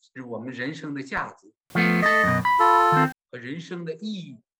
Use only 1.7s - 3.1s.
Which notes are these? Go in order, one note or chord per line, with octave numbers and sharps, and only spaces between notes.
F3 A3 B3
A3 A4 D#5
F#2 B2
B5
F4 A4
D#3 C4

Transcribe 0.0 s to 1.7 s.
我们人生的价值